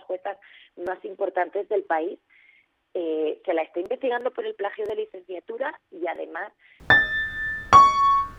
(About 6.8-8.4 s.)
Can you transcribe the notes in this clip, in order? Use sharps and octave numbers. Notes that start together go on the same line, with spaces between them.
A6
C#6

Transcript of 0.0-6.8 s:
juezas más importantes del país eh, se la está investigando por el plagio de licenciatura y además,